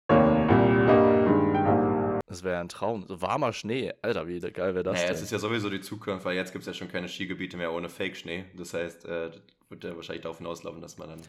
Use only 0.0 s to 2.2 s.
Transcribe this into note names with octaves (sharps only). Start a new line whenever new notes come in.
F1 D#2 D#3 A#3 C#5
C2 A#2 G3
G2 G3 A#3 D#5
G2 D#3 G#3
G5
A#1 G#2 G3 A#3 F5